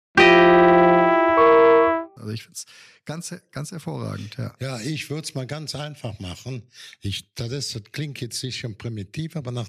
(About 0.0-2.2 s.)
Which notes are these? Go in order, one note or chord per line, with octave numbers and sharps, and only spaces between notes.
F3 E4 F4 G4 D#5
A#4 C#6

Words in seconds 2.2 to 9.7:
Also ich finde es ganz, ganz hervorragend. Ja, ja ich würde es mal ganz einfach machen. Ich, das, ist, das klingt jetzt sicher primitiv, aber nach